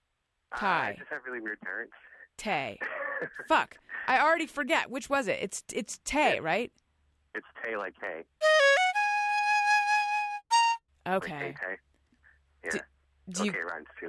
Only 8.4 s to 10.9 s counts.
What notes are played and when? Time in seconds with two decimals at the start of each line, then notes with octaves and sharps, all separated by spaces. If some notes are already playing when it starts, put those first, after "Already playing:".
8.42 D#5
8.60 C#5
8.77 F#5
8.94 G#5
10.51 A#5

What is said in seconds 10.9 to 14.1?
Okay. Like Tay. Yeah. Do- do you- okay, rhymes too.